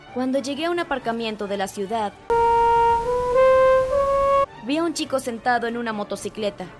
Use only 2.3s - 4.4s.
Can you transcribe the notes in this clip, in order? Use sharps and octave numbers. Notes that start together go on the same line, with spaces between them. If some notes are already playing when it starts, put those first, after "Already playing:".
Already playing: A#4
B4
C5
C#5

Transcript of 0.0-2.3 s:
Cuando llegué a un aparcamiento de la ciudad,